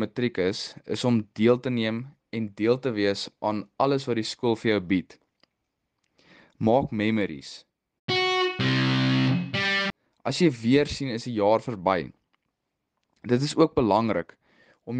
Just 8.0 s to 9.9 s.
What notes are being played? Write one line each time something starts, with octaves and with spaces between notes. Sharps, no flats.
F#4
C3 G3
G3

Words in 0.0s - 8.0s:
matriek is, is om deel te neem en deel te wees aan alles wat die skool vir jou bied. Maak memories.